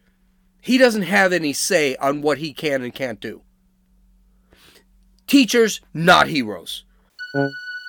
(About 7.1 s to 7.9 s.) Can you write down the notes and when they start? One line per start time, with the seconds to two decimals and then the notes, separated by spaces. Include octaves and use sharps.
7.19 F#6
7.35 C#3 F#6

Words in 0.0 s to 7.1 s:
He doesn't have any say on what he can and can't do. Teachers, not heroes.